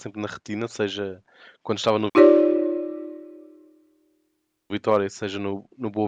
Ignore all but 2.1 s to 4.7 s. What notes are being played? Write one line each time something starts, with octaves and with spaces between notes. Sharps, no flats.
D#4 F4 G4 C#5 D5